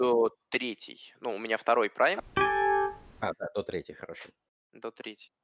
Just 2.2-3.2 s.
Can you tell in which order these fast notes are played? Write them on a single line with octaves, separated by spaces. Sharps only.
G4 G#5 A4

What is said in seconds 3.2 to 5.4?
А, да, до третий, хорошо. До третий.